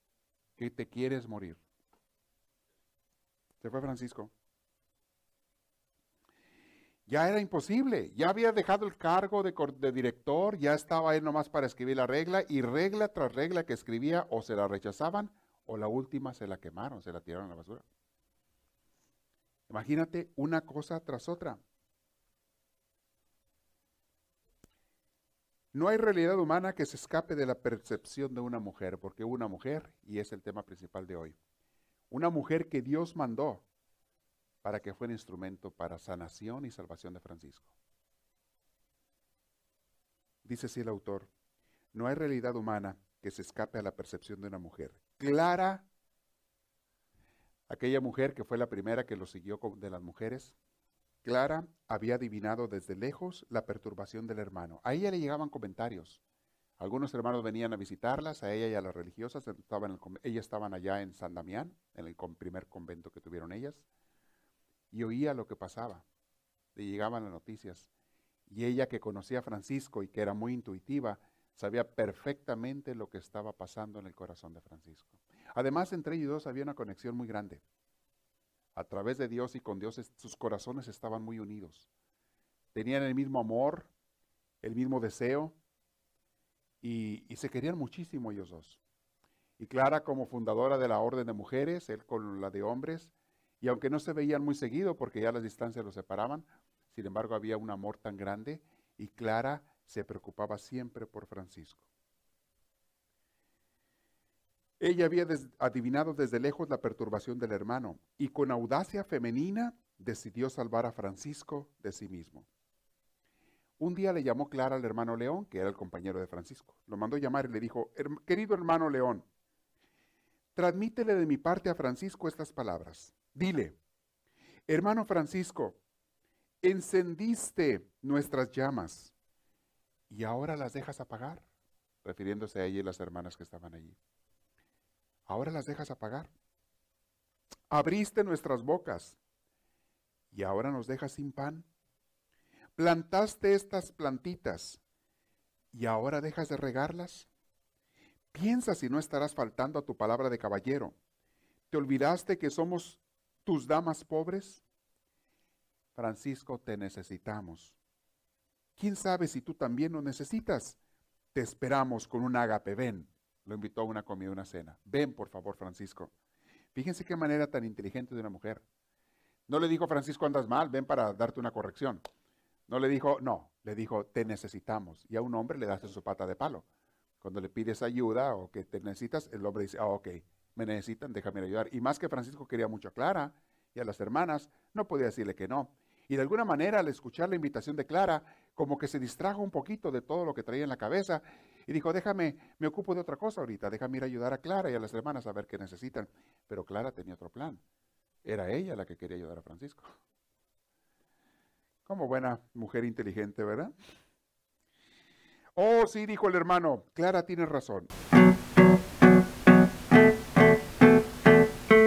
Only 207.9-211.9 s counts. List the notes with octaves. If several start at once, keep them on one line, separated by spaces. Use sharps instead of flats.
E2 B2 F#3
E2 B2 F#3
E2 B2 F#3
E2 B2 F#3
E2 B2 A3
E2 B2 A3
E2 B2 A3
E2 B2 A3
A3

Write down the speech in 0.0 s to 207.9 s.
que te quieres morir. Se fue Francisco. Ya era imposible, ya había dejado el cargo de, director, ya estaba él nomás para escribir la regla y regla tras regla que escribía o se la rechazaban o la última se la quemaron, se la tiraron a la basura. Imagínate una cosa tras otra. No hay realidad humana que se escape de la percepción de una mujer, porque una mujer, y es el tema principal de hoy, una mujer que Dios mandó para que fuera instrumento para sanación y salvación de Francisco. Dice así el autor, no hay realidad humana que se escape a la percepción de una mujer. Clara, aquella mujer que fue la primera que lo siguió de las mujeres, Clara había adivinado desde lejos la perturbación del hermano. A ella le llegaban comentarios. Algunos hermanos venían a visitarlas, a ella y a las religiosas. Estaban ellas estaban allá en San Damián, en el primer convento que tuvieron ellas y oía lo que pasaba. Le llegaban las noticias. Y ella que conocía a Francisco y que era muy intuitiva, sabía perfectamente lo que estaba pasando en el corazón de Francisco. Además, entre ellos dos había una conexión muy grande. A través de Dios y con Dios sus corazones estaban muy unidos. Tenían el mismo amor, el mismo deseo y, se querían muchísimo ellos dos. Y Clara como fundadora de la Orden de Mujeres, él con la de hombres, y aunque no se veían muy seguido porque ya las distancias los separaban, sin embargo había un amor tan grande y Clara se preocupaba siempre por Francisco. Ella había adivinado desde lejos la perturbación del hermano y con audacia femenina decidió salvar a Francisco de sí mismo. Un día le llamó Clara al hermano León, que era el compañero de Francisco. Lo mandó llamar y le dijo, querido hermano León, transmítele de mi parte a Francisco estas palabras. Dile, hermano Francisco, encendiste nuestras llamas y ahora las dejas apagar, refiriéndose a ella y las hermanas que estaban allí. Ahora las dejas apagar. Abriste nuestras bocas y ahora nos dejas sin pan. Plantaste estas plantitas y ahora dejas de regarlas. Piensa si no estarás faltando a tu palabra de caballero. ¿Te olvidaste que somos tus damas pobres? Francisco, te necesitamos. ¿Quién sabe si tú también lo necesitas? Te esperamos con un ágape, ven. Lo invitó a una comida, una cena. Ven, por favor, Francisco. Fíjense qué manera tan inteligente de una mujer. No le dijo, Francisco, andas mal, ven para darte una corrección. No le dijo, no, le dijo, te necesitamos. Y a un hombre le das su pata de palo. Cuando le pides ayuda o que te necesitas, el hombre dice, ah, ok, me necesitan, déjame ayudar. Y más que Francisco quería mucho a Clara y a las hermanas, no podía decirle que no. Y de alguna manera, al escuchar la invitación de Clara, como que se distrajo un poquito de todo lo que traía en la cabeza y dijo, déjame, me ocupo de otra cosa ahorita, déjame ir a ayudar a Clara y a las hermanas a ver qué necesitan. Pero Clara tenía otro plan. Era ella la que quería ayudar a Francisco. Como buena mujer inteligente, ¿verdad? Oh, sí, dijo el hermano, Clara tiene razón.